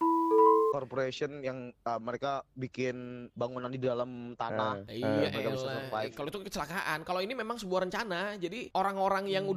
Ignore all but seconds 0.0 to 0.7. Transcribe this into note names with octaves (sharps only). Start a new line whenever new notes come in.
E4 B5
A4
B5
C6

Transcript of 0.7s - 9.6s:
Corporation yang uh, mereka bikin bangunan di dalam tanah. Eh, Iya. Eh, kalau itu kecelakaan. Kalau ini memang sebuah rencana. Jadi orang-orang yang Hmm.